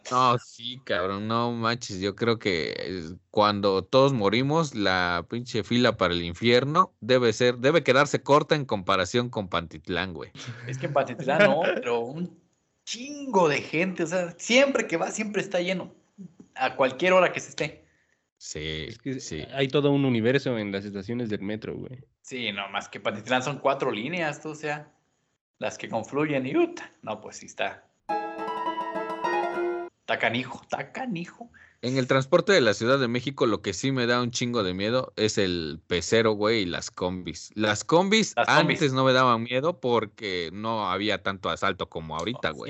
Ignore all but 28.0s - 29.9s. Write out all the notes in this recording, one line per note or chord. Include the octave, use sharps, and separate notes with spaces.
E4 A4 G#5
E4 A4 A5
B5
A#5
E4 A4 B5
A#5
E4 A4 A5
B5
F4 G#4 B4 A#5
G#5
F5
F4 G#4 B4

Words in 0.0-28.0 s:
No, sí, cabrón, no manches. Yo creo que eh, cuando todos morimos, la pinche fila para el infierno debe ser, debe quedarse corta en comparación con Pantitlán, güey. Es que en Pantitlán no, pero un chingo de gente. O sea, siempre que va, siempre está lleno. A cualquier hora que se esté. Sí, Es que sí. hay todo un universo en las estaciones del metro, güey. Sí, no, más que Pantitlán son cuatro líneas, tú, o sea, las que confluyen y uta. No, pues sí está.